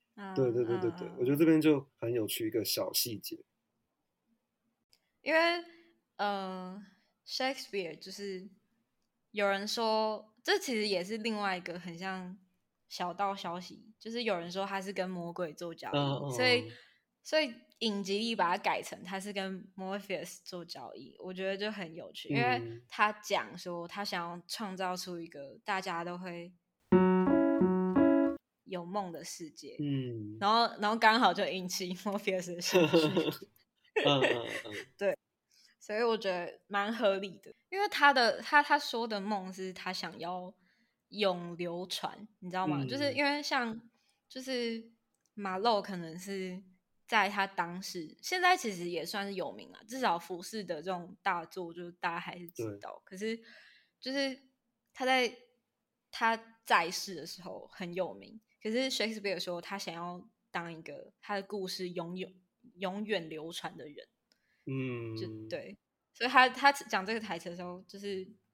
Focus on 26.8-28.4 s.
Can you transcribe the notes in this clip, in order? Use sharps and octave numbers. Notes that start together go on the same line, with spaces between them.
F#3
C#4 E4
F#3
C#4 E4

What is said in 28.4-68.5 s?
有梦的世界，嗯，然后然后刚好就引起 Morpheus 的兴趣，嗯嗯嗯， 对，所以我觉得蛮合理的，因为他的他他说的梦是他想要永流传，你知道吗？就是因为像就是马洛可能是。在他当时，现在其实也算是有名了，至少服饰的这种大作，就是大家还是知道。可是，就是他在他在世的时候很有名。可是 Shakespeare 说，他想要当一个他的故事永远 永远流传的人。嗯，就对。所以他他讲这个台词的时候，就是